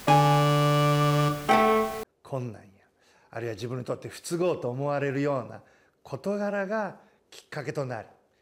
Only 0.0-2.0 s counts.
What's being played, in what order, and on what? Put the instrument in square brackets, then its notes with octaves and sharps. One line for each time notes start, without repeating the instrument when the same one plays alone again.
[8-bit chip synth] D3 [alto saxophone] D5 [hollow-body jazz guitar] G#5
[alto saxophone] A3 [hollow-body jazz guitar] A4 F#5 G5